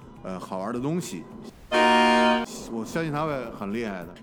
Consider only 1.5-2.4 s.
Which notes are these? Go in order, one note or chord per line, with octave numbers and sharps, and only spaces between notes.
A#3 D#4 F4 F#4 A#4 D#5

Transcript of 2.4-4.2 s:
我相信他会很厉害的。